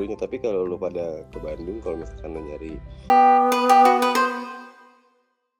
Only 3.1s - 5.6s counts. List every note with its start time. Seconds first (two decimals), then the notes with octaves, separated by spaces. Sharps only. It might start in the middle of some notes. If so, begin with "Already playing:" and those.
Already playing: B3 G4
3.52 B4
3.69 G4
3.85 F#4
4.02 B4
4.15 C5